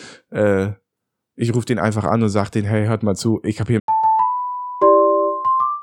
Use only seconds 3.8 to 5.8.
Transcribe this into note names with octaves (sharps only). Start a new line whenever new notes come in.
A5
A5
B5
E4 G4 D5 C6
C6
D6